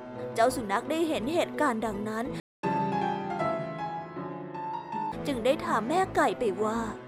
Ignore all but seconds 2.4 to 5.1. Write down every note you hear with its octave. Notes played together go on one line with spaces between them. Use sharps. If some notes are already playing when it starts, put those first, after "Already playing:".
F2 C#3 E3 G3 A5
G#5
G5
F5
D2 C#3 E3 E5
G#5
F#2 D3 F3
A5
A#5
D#3 G#3 A5